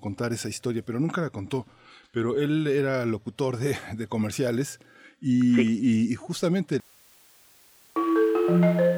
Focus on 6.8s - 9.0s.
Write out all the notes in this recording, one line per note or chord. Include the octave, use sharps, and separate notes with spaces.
E4
A4
F4
F3
D#5
C5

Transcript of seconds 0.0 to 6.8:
contar esa historia, pero nunca la contó. Pero él era locutor de, de comerciales y, y justamente